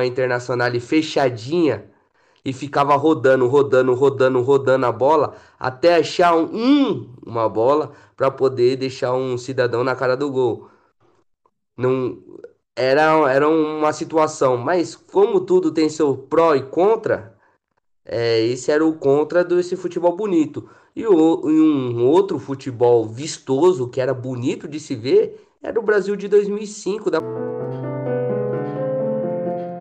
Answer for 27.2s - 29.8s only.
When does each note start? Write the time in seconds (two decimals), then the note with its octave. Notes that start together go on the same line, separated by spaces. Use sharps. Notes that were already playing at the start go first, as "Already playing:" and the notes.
Already playing: B2 E4 A4
27.36 B3
27.60 C3
27.83 D4
28.06 B3
28.29 G#3
28.53 D3
28.76 C4
28.99 A3
29.23 F3
29.46 F3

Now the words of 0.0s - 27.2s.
a Internacional fechadinha e ficava rodando, rodando, rodando, rodando a bola até achar um, uma bola para poder deixar um cidadão na cara do gol. Não era, era uma situação, mas como tudo tem seu pró e contra, é, esse era o contra desse futebol bonito. E, o, e um outro futebol vistoso, que era bonito de se ver, era o Brasil de 2005, da